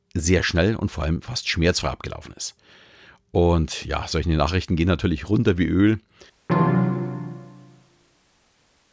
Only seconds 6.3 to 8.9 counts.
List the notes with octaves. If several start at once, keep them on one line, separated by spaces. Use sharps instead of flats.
C3 E3 F#3 D4 F4